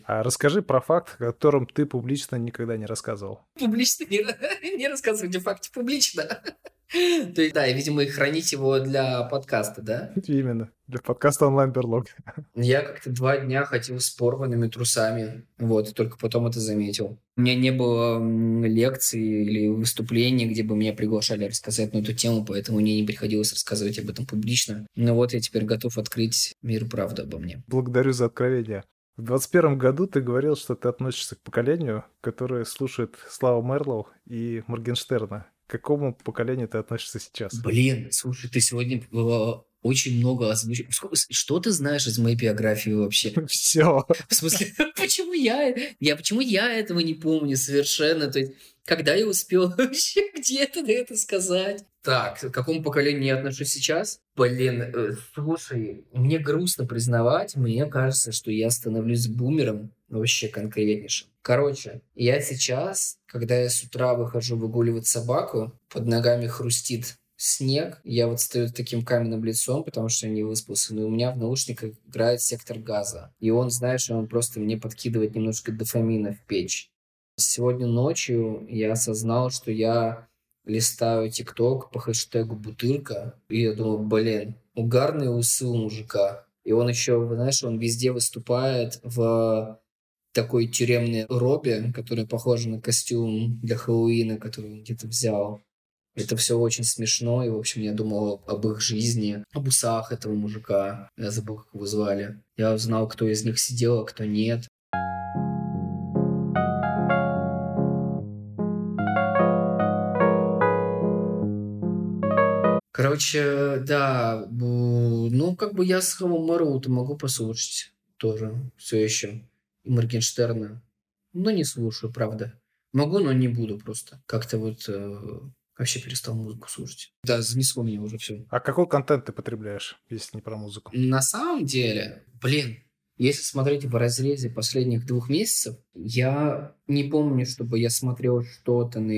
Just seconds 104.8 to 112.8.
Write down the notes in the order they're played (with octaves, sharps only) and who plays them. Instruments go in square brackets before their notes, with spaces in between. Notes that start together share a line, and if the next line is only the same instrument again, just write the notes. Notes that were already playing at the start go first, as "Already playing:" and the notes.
[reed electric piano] F#2 F5 G#5
C#3 F3 G#3
F#2
C#3 F3 G#3
F#2 D#5 F#5
F5 G#5
C#3 F3 G#3
C#5 F5
F#2
C#3 F3 G#3
G#2
F3 G#3
G#2 F5
F#5
C#5 F5
C#5
F3 G#3 B4 D#5
G#2 D#5 F#5
B4
F3 G#3 A#4 C#5
G#2 G#4 B4
F3 G#3
G#2
F3 G#3
G#2 C#5
D#5
A#4 C#5
F3 G#3 B4 D#5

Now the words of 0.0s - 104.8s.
А расскажи про факт, о котором ты публично никогда не рассказывал. Публично не, не рассказывать о факте публично. То есть, да, и, видимо, и хранить его для подкаста, да? Именно, для подкаста онлайн-берлог. Я как-то два дня ходил с порванными трусами, вот, и только потом это заметил. У меня не было лекции или выступлений, где бы меня приглашали рассказать на эту тему, поэтому мне не приходилось рассказывать об этом публично. Но вот я теперь готов открыть мир правды обо мне. Благодарю за откровение. В 21 году ты говорил, что ты относишься к поколению, которое слушает Слава Мерлоу и Моргенштерна. К какому поколению ты относишься сейчас? Блин, слушай, ты сегодня очень много озвучил. Что ты знаешь из моей биографии вообще? Все. В смысле, почему я, я, почему я этого не помню совершенно? То есть, когда я успел вообще где-то это сказать? Так, к какому поколению я отношусь сейчас? Блин, э, слушай, мне грустно признавать, мне кажется, что я становлюсь бумером вообще конкретнейшим. Короче, я сейчас, когда я с утра выхожу выгуливать собаку, под ногами хрустит снег, я вот стою таким каменным лицом, потому что я не выспался, но у меня в наушниках играет сектор газа. И он, знаешь, он просто мне подкидывает немножко дофамина в печь. Сегодня ночью я осознал, что я листаю ТикТок по хэштегу «Бутырка», и я думаю, блин, угарные усы у мужика. И он еще, знаешь, он везде выступает в такой тюремной робе, которая похожа на костюм для Хэллоуина, который он где-то взял. Это все очень смешно, и, в общем, я думал об их жизни, об усах этого мужика. Я забыл, как его звали. Я узнал, кто из них сидел, а кто нет.